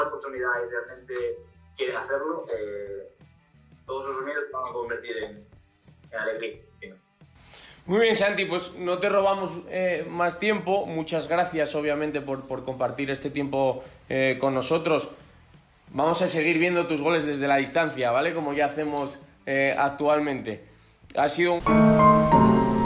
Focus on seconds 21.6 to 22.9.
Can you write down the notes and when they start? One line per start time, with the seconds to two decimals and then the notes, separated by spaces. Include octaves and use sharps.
21.66 D#3 A3 D#4 C#6
21.99 C6
22.32 C3 F#3 A3 C4 A#5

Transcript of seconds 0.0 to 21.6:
oportunidad y realmente quieren hacerlo, eh, todos sus miedos van a convertir en, en alegría. Muy bien, Santi, pues no te robamos eh, más tiempo. Muchas gracias, obviamente, por, por compartir este tiempo eh, con nosotros. Vamos a seguir viendo tus goles desde la distancia, ¿vale? Como ya hacemos actualmente. Ha sido un